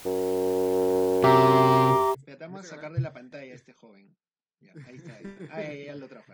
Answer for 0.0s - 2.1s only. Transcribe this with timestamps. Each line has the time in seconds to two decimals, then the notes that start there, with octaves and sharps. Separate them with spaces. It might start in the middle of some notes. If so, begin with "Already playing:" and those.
0.05 F#2
1.24 C3 G4 E5 A#5 C6 D6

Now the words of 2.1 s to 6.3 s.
Tratamos de sacarle la pantalla a este joven. ahí está. Ahí, ahí, ahí lo trajo.